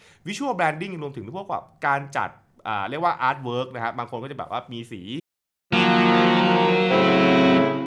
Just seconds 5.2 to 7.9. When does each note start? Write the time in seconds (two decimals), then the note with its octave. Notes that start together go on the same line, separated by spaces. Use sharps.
5.73 D#3 F3 F#3 A#3
6.90 A2 C#3 C4 E4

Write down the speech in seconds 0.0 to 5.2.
visual branding รวมถึงพวกแบบการจัด อ่าเรียกว่า artwork นะครับบางคนก็จะแบบว่ามีสี